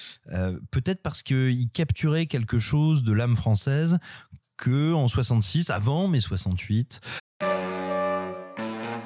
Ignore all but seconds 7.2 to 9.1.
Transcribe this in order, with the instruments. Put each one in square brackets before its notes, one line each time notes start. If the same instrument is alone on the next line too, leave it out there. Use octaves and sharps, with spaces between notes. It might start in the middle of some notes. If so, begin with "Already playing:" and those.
[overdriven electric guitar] F#2 [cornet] D5
[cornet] D5
[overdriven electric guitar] A2
A#2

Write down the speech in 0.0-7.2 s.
Euh, peut-être parce que il capturait quelque chose de l'âme française que en 66, avant mai 68,